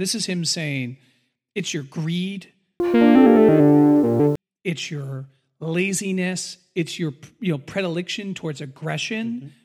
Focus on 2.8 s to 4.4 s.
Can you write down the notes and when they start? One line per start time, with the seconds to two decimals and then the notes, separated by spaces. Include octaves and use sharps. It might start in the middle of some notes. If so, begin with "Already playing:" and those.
Already playing: F4
2.94 A#3
3.01 D4
3.15 C4 A4
3.24 A#3 G4
3.33 A3 A4
3.49 D#3
3.60 D3
4.03 A#2
4.20 D3